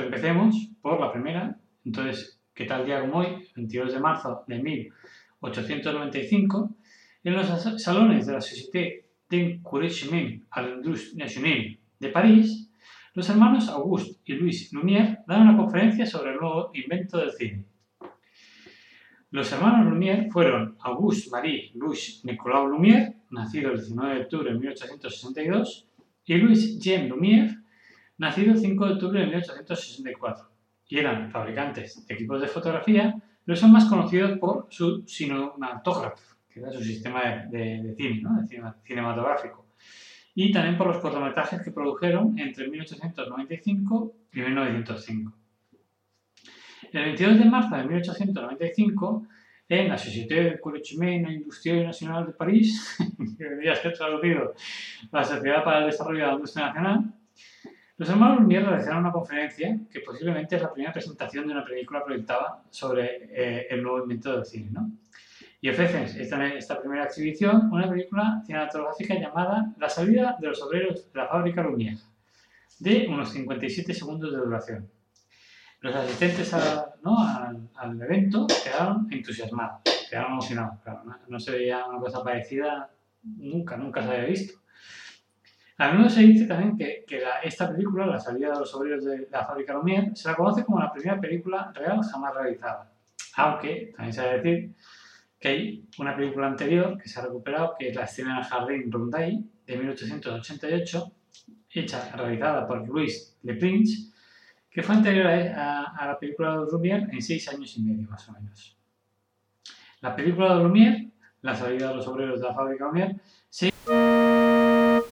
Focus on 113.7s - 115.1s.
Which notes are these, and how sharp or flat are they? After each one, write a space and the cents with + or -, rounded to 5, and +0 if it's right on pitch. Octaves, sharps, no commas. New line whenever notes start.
A#3 +0 D#5 -15